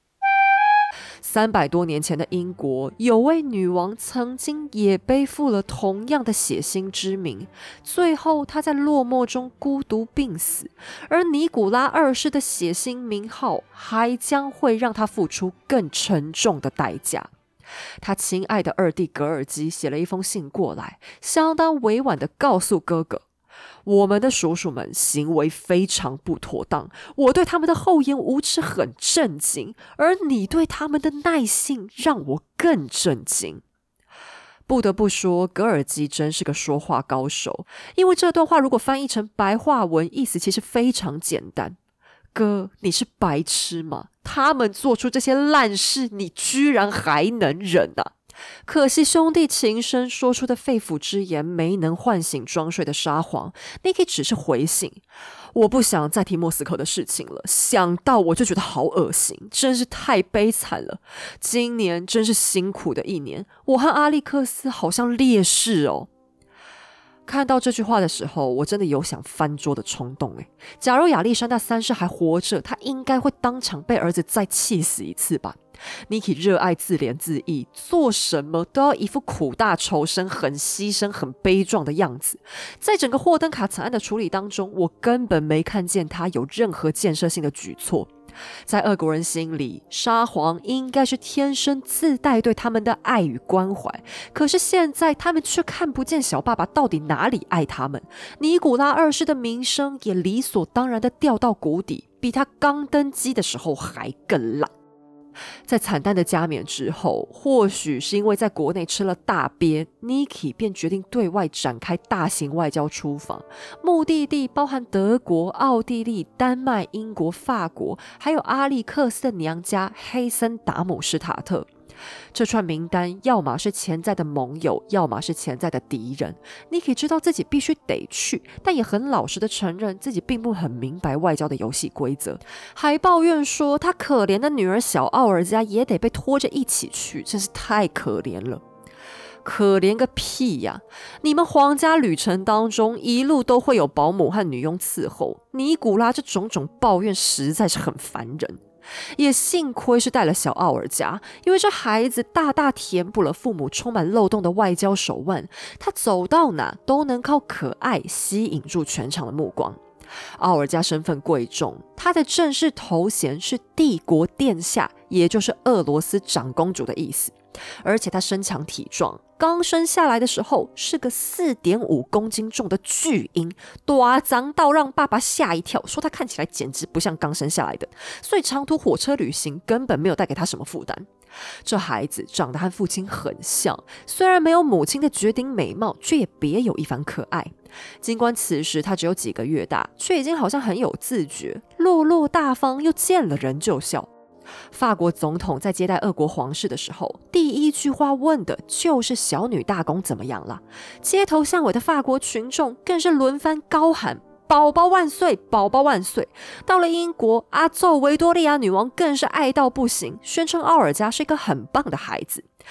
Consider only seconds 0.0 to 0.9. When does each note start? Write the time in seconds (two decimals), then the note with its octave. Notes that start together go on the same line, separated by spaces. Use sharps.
0.21 G5
0.57 G#5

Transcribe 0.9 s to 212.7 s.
三百多年前的英国，有位女王曾经也背负了同样的血腥之名，最后她在落寞中孤独病死。而尼古拉二世的血腥名号，还将会让他付出更沉重的代价。他亲爱的二弟格尔基写了一封信过来，相当委婉的告诉哥哥。我们的叔叔们行为非常不妥当，我对他们的厚颜无耻很震惊，而你对他们的耐性让我更震惊。不得不说，格尔基真是个说话高手，因为这段话如果翻译成白话文，意思其实非常简单：哥，你是白痴吗？他们做出这些烂事，你居然还能忍啊？可惜兄弟情深说出的肺腑之言没能唤醒装睡的沙皇，Niki 只是回信：“我不想再提莫斯科的事情了，想到我就觉得好恶心，真是太悲惨了。今年真是辛苦的一年，我和阿历克斯好像烈士哦。”看到这句话的时候，我真的有想翻桌的冲动。诶，假如亚历山大三世还活着，他应该会当场被儿子再气死一次吧。Niki 热爱自怜自艾，做什么都要一副苦大仇深、很牺牲、很悲壮的样子。在整个霍登卡惨案的处理当中，我根本没看见他有任何建设性的举措。在俄国人心里，沙皇应该是天生自带对他们的爱与关怀。可是现在，他们却看不见小爸爸到底哪里爱他们。尼古拉二世的名声也理所当然的掉到谷底，比他刚登基的时候还更烂。在惨淡的加冕之后，或许是因为在国内吃了大鳖，Niki 便决定对外展开大型外交出访，目的地包含德国、奥地利、丹麦、英国、法国，还有阿历克斯的娘家黑森达姆施塔特。这串名单，要么是潜在的盟友，要么是潜在的敌人。你可以知道自己必须得去，但也很老实的承认自己并不很明白外交的游戏规则，还抱怨说他可怜的女儿小奥尔加也得被拖着一起去，真是太可怜了。可怜个屁呀！你们皇家旅程当中一路都会有保姆和女佣伺候，尼古拉这种种抱怨实在是很烦人。也幸亏是带了小奥尔加，因为这孩子大大填补了父母充满漏洞的外交手腕。他走到哪都能靠可爱吸引住全场的目光。奥尔加身份贵重，他的正式头衔是帝国殿下，也就是俄罗斯长公主的意思。而且他身强体壮，刚生下来的时候是个四点五公斤重的巨婴，短脏到让爸爸吓一跳，说他看起来简直不像刚生下来的。所以长途火车旅行根本没有带给他什么负担。这孩子长得和父亲很像，虽然没有母亲的绝顶美貌，却也别有一番可爱。尽管此时他只有几个月大，却已经好像很有自觉，落落大方，又见了人就笑。法国总统在接待俄国皇室的时候，第一句话问的就是小女大公怎么样了。街头巷尾的法国群众更是轮番高喊“宝宝万岁，宝宝万岁”。到了英国，阿奏维多利亚女王更是爱到不行，宣称奥尔加是一个很棒的孩子。